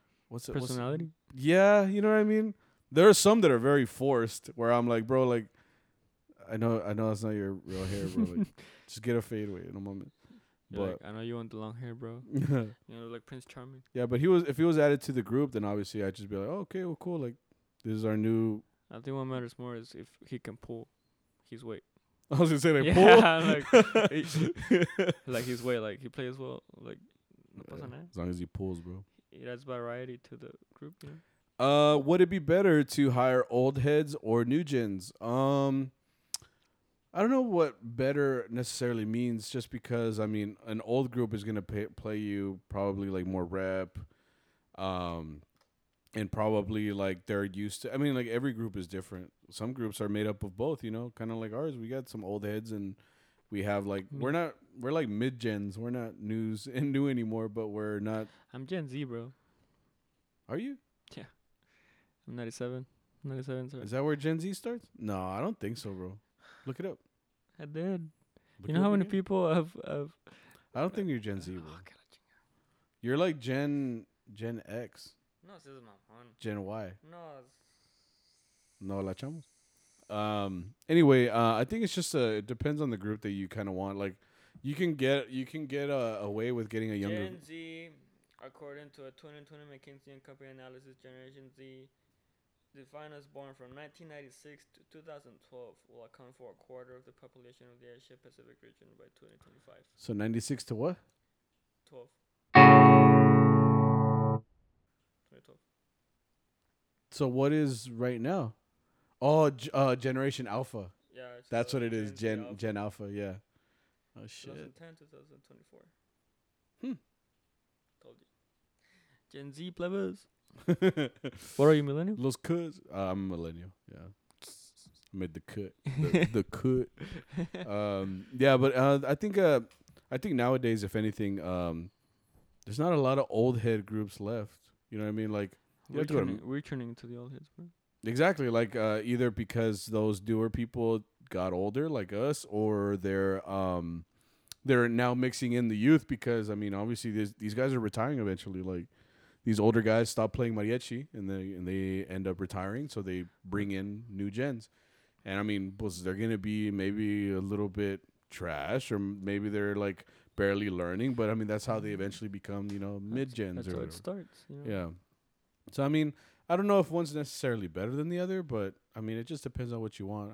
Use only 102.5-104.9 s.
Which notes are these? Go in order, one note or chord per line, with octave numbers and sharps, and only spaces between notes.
A2 C#3 F#4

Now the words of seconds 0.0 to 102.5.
What's it? What's, personality. yeah, you know what I mean. There are some that are very forced, where I'm like, bro, like, I know, I know that's not your real hair, bro. Like, just get a fade away in a moment. You're But like, I know you want the long hair, bro. You know, like Prince Charming. yeah, but he was if he was added to the group, then obviously I'd just be like, oh, okay, well, cool. Like, this is our new I think what matters more is if he can pull his weight. I was gonna say like yeah, pull. like he- like his way like he plays well. Like nada. as long as he pulls, bro. It adds variety to the group. You know? Uh, would it be better to hire old heads or new gens? Um, I don't know what better necessarily means. Just because I mean, an old group is gonna pay, play you probably like more rep, um, and probably like they're used to. I mean, like every group is different. Some groups are made up of both. You know, kind of like ours. We got some old heads and. We have like mm-hmm. we're not we're like mid gens. We're not news and new anymore, but we're not. I'm Gen Z, bro. Are you? Yeah. I'm 97. 97, sir. Is that where Gen Z starts? No, I don't think so, bro. Look it up. I did. Look you know how many again. people have have. I don't think you're Gen Z, bro. Oh. You're like Gen Gen X, No, my phone. Gen Y. No, No la chamos. Um. Anyway, uh, I think it's just a. It depends on the group that you kind of want. Like, you can get you can get uh, away with getting a younger. Gen Z, according to a 2020 McKinsey and Company analysis, Generation Z, defined as born from 1996 to 2012, will account for a quarter of the population of the Asia Pacific region by 2025. So ninety six to what? 12.